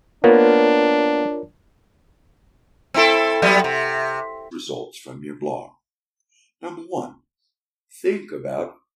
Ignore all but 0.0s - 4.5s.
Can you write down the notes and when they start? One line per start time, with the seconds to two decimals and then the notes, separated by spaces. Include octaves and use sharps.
0.24 A#3 B3 D4 F4 A#4 C#5
2.94 C4 E4 A4
3.42 F#3 G3 B3
3.64 C3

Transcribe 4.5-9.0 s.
results from your blog. Number one, think about